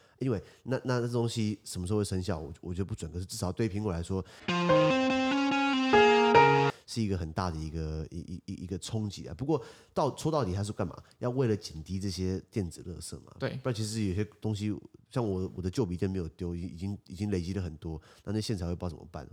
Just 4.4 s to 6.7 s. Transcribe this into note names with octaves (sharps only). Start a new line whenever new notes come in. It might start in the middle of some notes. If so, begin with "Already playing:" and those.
F3
D#3 C5
C4
C4
C#4
C#4
C4
A#3 G#4
C#3 A#4